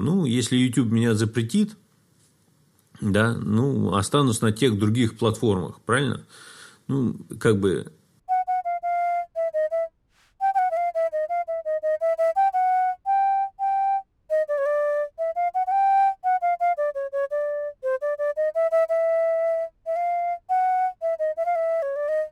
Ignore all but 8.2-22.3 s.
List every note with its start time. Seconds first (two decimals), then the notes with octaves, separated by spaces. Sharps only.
8.29 F#5
8.47 F#5
8.65 F5
8.83 F5
9.36 E5
9.54 D#5
9.71 E5
10.41 G5
10.54 G5
10.58 F#5
10.71 E5
10.77 F5
10.95 E5
11.12 D#5
11.29 F5
11.48 E5
11.65 D#5
11.83 D#5
12.01 E5
12.18 E5
12.36 G5
12.53 F#5
13.06 G5
13.60 G5
14.30 D#5
14.48 D5
14.58 C#5
14.66 D5
15.18 E5
15.36 F5
15.54 F#5
15.67 F#5
15.71 G5
16.24 F#5
16.42 F5
16.60 F5
16.77 D5
16.95 C#5
17.12 C#5
17.31 D5
17.83 C5
18.02 D5
18.18 D5
18.37 D#5
18.55 E5
18.71 E5
18.89 E5
19.86 E5
19.96 F5
20.49 F#5
21.02 E5
21.19 D#5
21.37 E5
21.46 F5
21.55 E5
21.82 C#5
21.96 D5
22.09 D#5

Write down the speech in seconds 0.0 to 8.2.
Ну, если YouTube меня запретит, да, ну, останусь на тех других платформах, правильно? Ну, как бы